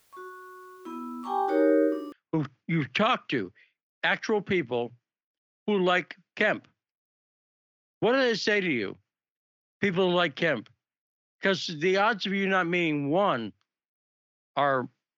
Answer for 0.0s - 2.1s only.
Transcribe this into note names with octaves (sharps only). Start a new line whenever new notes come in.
F#4 C#6
B3 E4
G4 G5 G#5 A#5 C#6 D6
D#4 F#4 G4 A#4 C#5
D4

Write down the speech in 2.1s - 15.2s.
who you've talked to, actual people who like Kemp. What do they say to you? People who like Kemp. Because the odds of you not meeting one are